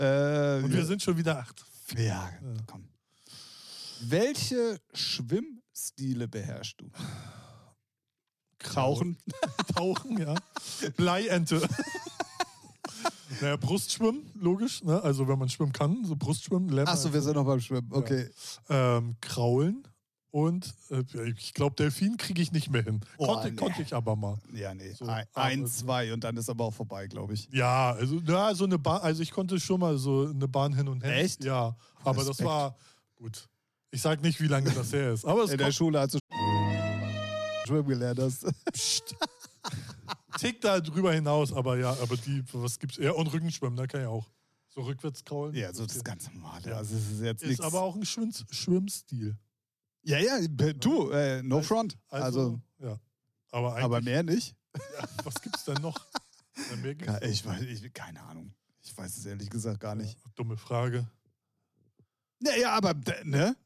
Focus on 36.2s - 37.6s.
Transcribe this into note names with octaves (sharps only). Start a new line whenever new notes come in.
G#2 E3 B3 A#5
E5
D#5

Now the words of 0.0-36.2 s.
Äh, Und wir sind schon wieder acht. ja, komm. Welche Schwimmstile beherrschst du? Rauchen. Tauchen, ja. Bleiente. naja, Brustschwimmen, logisch. Ne? Also wenn man schwimmen kann, so Brustschwimmen. man Achso, wir sind noch beim Schwimmen. Okay. ähm, Kraulen und äh, ich glaube, Delfin kriege ich nicht mehr hin. Oh, konnte, nee. konnte ich aber mal. Ja, nee. So, ein, ein, zwei und dann ist aber auch vorbei, glaube ich. Ja, also ja, so eine Bahn, also ich konnte schon mal so eine Bahn hin und her. Echt? Ja, aber das Respekt. war gut. Ich sag nicht, wie lange das her ist, aber In der kommt Schule, als du